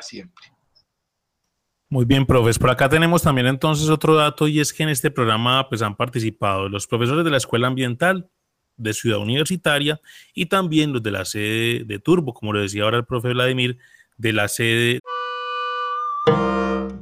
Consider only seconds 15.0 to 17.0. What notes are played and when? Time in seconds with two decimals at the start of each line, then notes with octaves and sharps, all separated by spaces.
15.07 B4 D6
16.27 C2 D#3 F4 A#4 C5